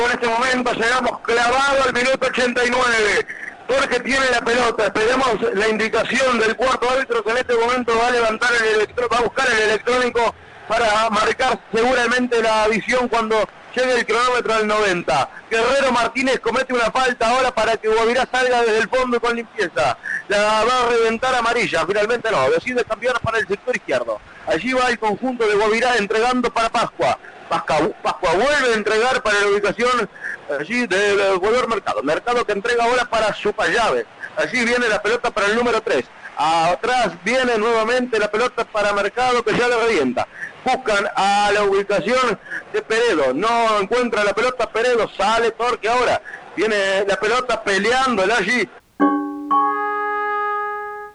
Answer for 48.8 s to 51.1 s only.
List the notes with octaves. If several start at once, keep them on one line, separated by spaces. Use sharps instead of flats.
D4 G4 C#5
G#4 G#5 C#6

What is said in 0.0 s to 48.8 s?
en este momento, llegamos clavado al minuto 89. Porque tiene la pelota, esperemos la indicación del cuarto árbitro que en este momento va a levantar el electrónico, va a buscar el electrónico para marcar seguramente la visión cuando llegue el cronómetro al 90. Guerrero Martínez comete una falta ahora para que Guavirá salga desde el fondo con limpieza. La va a reventar amarilla, finalmente no, decide cambiar para el sector izquierdo. Allí va el conjunto de Guavirá entregando para Pascua. Pascua, vuelve a entregar para la ubicación allí del jugador Mercado. Mercado que entrega ahora para su llave. Allí viene la pelota para el número 3. Atrás viene nuevamente la pelota para Mercado que ya le revienta. Buscan a la ubicación de Peredo. No encuentra la pelota Peredo. Sale Torque ahora. Viene la pelota peleando allí.